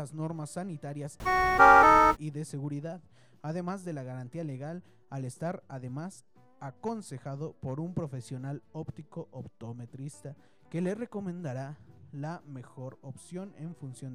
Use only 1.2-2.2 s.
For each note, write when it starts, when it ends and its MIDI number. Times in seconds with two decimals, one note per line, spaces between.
1.26 1.57 66
1.26 1.57 85
1.59 1.82 61
1.59 1.82 67
1.59 1.82 70
1.82 2.10 63
1.82 2.10 69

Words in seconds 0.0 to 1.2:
las normas sanitarias